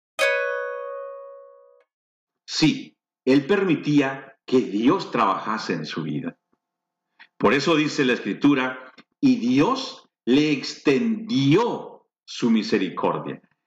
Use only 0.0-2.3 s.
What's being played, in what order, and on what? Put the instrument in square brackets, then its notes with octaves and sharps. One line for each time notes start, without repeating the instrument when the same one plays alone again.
[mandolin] B4 C#5 D#5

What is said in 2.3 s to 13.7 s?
sí, él permitía que Dios trabajase en su vida. Por eso dice la escritura, y Dios le extendió su misericordia.